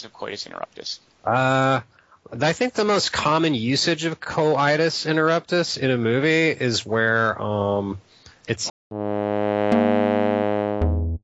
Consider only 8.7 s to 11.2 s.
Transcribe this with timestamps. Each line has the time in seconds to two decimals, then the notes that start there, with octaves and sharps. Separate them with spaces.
8.93 G#2
9.72 A#3
10.81 E2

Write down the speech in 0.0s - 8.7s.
of coitus interruptus? Uh, I think the most common usage of coitus interruptus in a movie is where um, it's